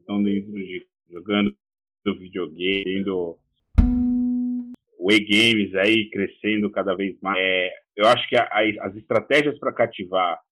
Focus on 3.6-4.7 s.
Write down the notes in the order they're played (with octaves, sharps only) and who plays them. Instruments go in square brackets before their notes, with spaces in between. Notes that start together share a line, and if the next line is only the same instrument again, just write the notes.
[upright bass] B3